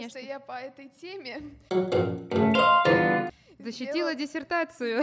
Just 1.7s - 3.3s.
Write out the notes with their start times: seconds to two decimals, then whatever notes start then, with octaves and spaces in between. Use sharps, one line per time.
1.71 F#3
1.92 A#1 F#2 F3
2.32 F#2 C#3 A3
2.55 C5 D#5 F5 C6
2.85 E2 D3 G3 B3 F4 C5 A#5